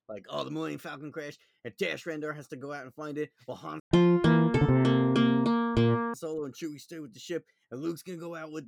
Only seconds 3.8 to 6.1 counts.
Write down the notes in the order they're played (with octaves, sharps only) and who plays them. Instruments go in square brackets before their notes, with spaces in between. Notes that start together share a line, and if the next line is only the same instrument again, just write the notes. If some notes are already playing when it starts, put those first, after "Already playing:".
[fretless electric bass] F3 [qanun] F4
[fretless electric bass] E3 [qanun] A#3
[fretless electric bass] C3 [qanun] A4
[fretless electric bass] D3
C3
[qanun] A#3
A#3
A#3
[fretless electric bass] A#2 [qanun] A#3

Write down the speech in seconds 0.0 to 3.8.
Like oh the Millennium Falcon crash and Dash Rendar has to go out and find it while Han